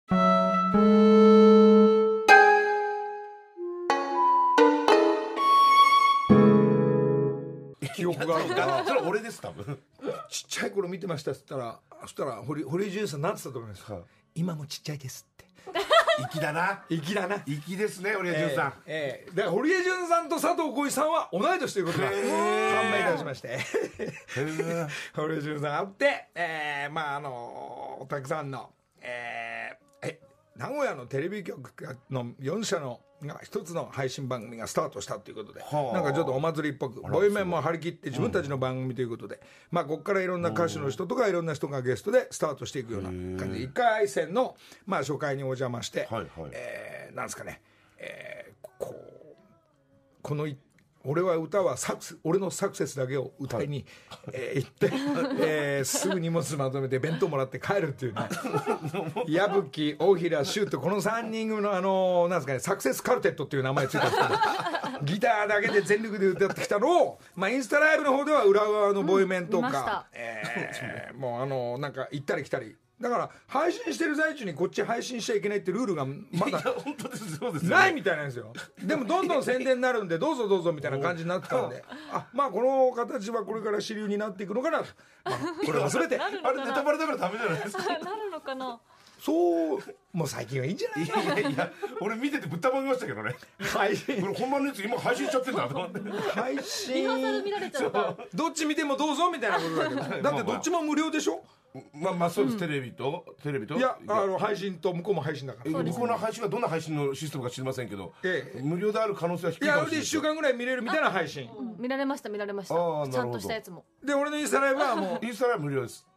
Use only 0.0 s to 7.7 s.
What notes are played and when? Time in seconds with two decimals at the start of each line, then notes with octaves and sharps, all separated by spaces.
0.11 F#3 E5
0.74 G#3 A4
2.28 G#4 G5 G#5
3.57 F4
3.90 C#4
4.14 B5
4.58 D4 A#4 B4
4.88 E4 G#4 A4 D#5
5.38 C#6
6.29 C#3 E3 G#3 A3 B3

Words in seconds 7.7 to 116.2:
記憶があるから、 それ俺です、多分。ちっちゃい頃見てましたっつったら、そしたら、堀、堀江潤さんなんつったと思います？はい今もちっちゃいですって。粋だな。粋だな。粋ですね、堀江潤さん。ええええだから堀江潤さんと佐藤浩市さんは同い年ということが判明いたしまして。へ堀江潤さんあって、えー、まああのたくさんの、えー、え、名古屋のテレビ局 の4社のが一つの配信番組がスタートしたということで、はあ。なんかちょっとお祭りっぽく、ボイメンも張り切って自分たちの番組ということで、まあここからいろんな歌手の人とかいろんな人がゲストでスタートしていくような感じで、1回戦の、まあ初回にお邪魔して、はえーなんですかね、えーこう、このい俺は歌はサクセ俺のサクセスだけを歌い。に、えー行って、えーすぐ荷物まとめて弁当もらって帰るっていうね。矢吹大平修とこの3人組のあのなんですかねサクセスカルテットっていう名前ついたんですけ ど ギターだけで全力で歌ってきたのを、まあ、インスタライブの方では裏側のボイメンとうんえーもうあのなんか行ったり来たりだから配信してる最中にこっち配信しちゃいけないってルールがまだ本当です、そうですよね。ないみたいなんですよ。でもどんどん宣伝になるんで、どうぞどうぞみたいな感じになってたんで、 あ、まあこの形はこれから主流になっていくのかなと。まあ、これは全て。あれ、ネタバレだからダメじゃないですか。なるのかなそう、もう最近はいいんじゃないいやいや、俺見ててぶったまげましたけどね。配信こ。れ本番のやつ今配信しちゃってんだと思って。配リハーサル見信。られちゃったどっち見てもどうぞみたいなことだけど。だってどっちも無料でしょ？まあまあそうです、テレビと、テレビと？いや、あの、配信と向こうも配信だから。向こうの配信がどんな配信のシステムか知りませんけど、ええ。無料である可能性は低いいや、かもしれないで1週間ぐらい見れるみたい。な配信。見られました見られました。あーなるほど。ちゃんとしたやつも。で、俺のインスタライブはも インスタは無料です。